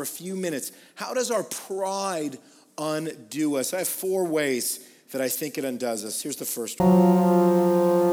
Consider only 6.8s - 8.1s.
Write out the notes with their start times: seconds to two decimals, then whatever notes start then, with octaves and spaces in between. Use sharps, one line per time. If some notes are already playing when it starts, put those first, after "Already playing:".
Already playing: F3 F#3
7.16 F3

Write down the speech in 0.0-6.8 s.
a few minutes. How does our pride undo us? I have four ways that I think it undoes us. Here's the first